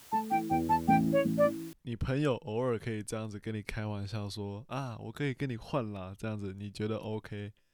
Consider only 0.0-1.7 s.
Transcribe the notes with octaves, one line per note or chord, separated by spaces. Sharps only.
A3 A5
E3 G5
E2 G5
E2 A5
A1 G5
E3
C#5
A1
D5
E3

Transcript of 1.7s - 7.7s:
你朋友偶尔可以这样子跟你开玩笑说啊，我可以跟你换啦，这样子你觉得 OK？